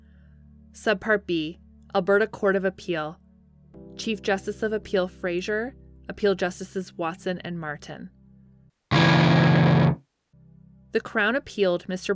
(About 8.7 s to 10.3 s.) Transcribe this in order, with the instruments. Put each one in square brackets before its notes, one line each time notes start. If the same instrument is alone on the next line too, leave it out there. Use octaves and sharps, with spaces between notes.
[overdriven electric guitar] C#2 E3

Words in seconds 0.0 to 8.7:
Subpart B Alberta Court of Appeal Chief Justice of Appeal Fraser Appeal Justices Watson and Martin.